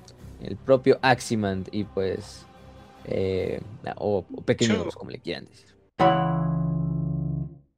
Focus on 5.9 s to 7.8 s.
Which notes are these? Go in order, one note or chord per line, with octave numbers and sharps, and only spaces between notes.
C#2 E3 E4 F#5 B5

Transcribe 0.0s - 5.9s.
El propio Aximand y pues... eh, o, o Pequeño Yo- Horus, como le quieran decir.